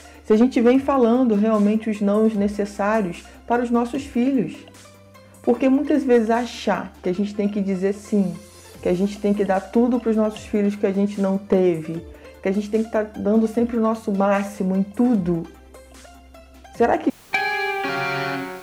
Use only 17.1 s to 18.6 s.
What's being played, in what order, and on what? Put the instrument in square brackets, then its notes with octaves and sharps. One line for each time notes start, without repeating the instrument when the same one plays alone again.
[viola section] G4 [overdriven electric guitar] G#4 [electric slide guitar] G5
[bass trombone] F#3 [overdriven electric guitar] C#4 F5